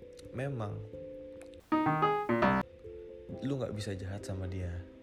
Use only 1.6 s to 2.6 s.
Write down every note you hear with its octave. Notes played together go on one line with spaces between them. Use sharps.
D#4
D#3
G#4
A#2
C2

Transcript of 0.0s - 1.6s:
memang